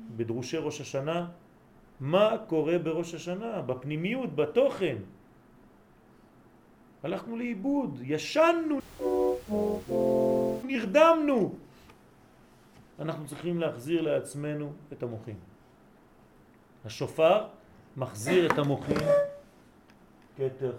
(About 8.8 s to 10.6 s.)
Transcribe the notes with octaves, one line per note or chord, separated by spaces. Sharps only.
D4 F#4 B4
F#2 G#3
C3 A3 F4 C5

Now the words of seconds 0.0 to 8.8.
בדרושי ראש השנה, מה קורה בראש השנה, בפנימיות, בתוכן. הלכנו לאיבוד, ישנו,